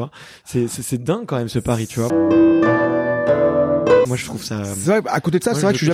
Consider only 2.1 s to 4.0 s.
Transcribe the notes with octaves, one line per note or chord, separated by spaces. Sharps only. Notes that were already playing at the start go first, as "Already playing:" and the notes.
Already playing: G2 E3
C5
E2 B2 D5
E2 D3
C5
B4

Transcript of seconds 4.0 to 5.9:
Moi je trouve ça c'est vrai à côté de ça c'est vrai que je suis